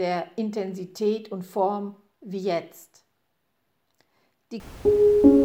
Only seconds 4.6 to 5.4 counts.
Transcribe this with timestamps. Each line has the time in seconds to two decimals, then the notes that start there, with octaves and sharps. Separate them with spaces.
4.85 G#4
5.24 C#4